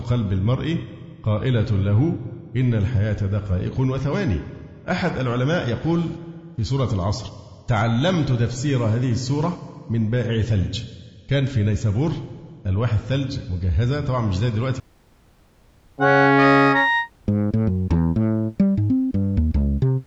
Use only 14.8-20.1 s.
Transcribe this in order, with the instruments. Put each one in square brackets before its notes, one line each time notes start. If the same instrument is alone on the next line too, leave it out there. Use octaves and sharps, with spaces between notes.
[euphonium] C#3 [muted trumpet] C#4 [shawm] F#5
[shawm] D#5
A#5
[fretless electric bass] G#2
A2
F#2
E2
A2
G3
G#2
C4
G2
D#2
C#2
C3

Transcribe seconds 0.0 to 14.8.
قلب المرء قائلة له إن الحياة دقائق وثواني. أحد العلماء يقول في سورة العصر تعلمت تفسير هذه السورة من بائع ثلج. كان في نيسابور ألواح الثلج مجهزة طبعا مش زي دلوقتي